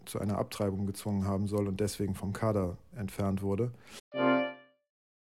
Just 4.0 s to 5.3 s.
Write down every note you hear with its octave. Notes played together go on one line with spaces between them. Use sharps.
C3 F3 A#3 D4 D5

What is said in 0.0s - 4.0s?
zu einer Abtreibung gezwungen haben soll und deswegen vom Kader entfernt wurde.